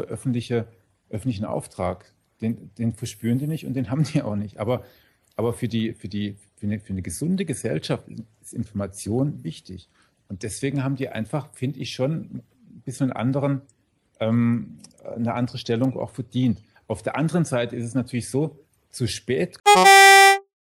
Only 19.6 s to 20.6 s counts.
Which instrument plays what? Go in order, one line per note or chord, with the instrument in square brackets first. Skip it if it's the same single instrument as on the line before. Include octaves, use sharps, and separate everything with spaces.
[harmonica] G#4
F#3
G4